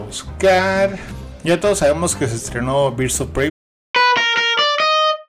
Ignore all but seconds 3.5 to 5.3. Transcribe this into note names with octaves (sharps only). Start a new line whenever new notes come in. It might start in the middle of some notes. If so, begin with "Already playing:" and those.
B4
A#4
A#4
D5
D#5